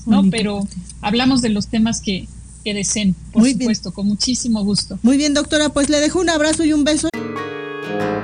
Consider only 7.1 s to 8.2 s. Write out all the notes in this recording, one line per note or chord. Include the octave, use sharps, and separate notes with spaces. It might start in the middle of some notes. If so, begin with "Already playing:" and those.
G#2 D3 A#3 B6
A#3 F#4 G#4 A#4 C#6 A#6
G#2 E3 F#3 G#3
A1 F2 E4 C5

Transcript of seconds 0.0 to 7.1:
¿no? Pero hablamos de los temas que, que deseen, por Muy supuesto, con muchísimo gusto. Muy bien, doctora, pues le dejo un abrazo y un beso